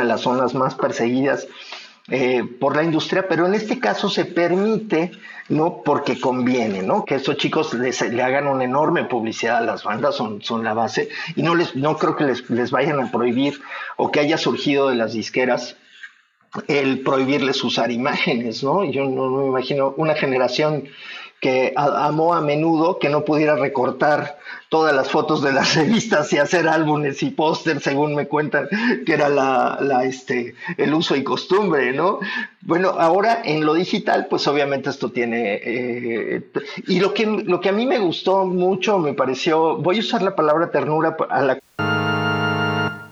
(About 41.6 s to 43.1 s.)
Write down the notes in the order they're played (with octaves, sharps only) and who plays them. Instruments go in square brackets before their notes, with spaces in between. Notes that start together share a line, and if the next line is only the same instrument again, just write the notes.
[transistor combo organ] G#2 D#3 A3 F5 F6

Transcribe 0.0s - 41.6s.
las zonas más perseguidas eh, por la industria, pero en este caso se permite, ¿no? Porque conviene, ¿no? Que estos chicos le hagan una enorme publicidad a las bandas, son, son la base, y no, les, no creo que les, les vayan a prohibir o que haya surgido de las disqueras el prohibirles usar imágenes, ¿no? Yo no, no me imagino una generación que amó a menudo que no pudiera recortar todas las fotos de las revistas y hacer álbumes y póster, según me cuentan, que era la, este, el uso y costumbre, ¿no? Bueno, ahora en lo digital, pues obviamente esto tiene... Eh, y lo que, lo que a mí me gustó mucho, me pareció, voy a usar la palabra ternura, a la